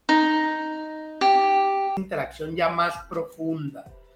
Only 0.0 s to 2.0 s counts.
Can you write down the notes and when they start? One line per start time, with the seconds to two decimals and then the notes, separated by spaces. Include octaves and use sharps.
0.09 D#4
1.21 G4